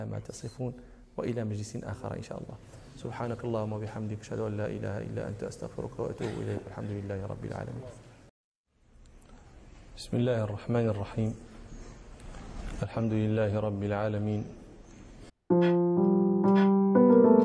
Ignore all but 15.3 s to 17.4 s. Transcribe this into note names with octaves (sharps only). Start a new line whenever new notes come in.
F3
G3
G3
B3
A#3
A3